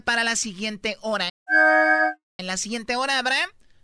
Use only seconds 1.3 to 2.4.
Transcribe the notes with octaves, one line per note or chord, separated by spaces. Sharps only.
D#4 F#5 G6 G#6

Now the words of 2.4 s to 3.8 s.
En la siguiente hora habrá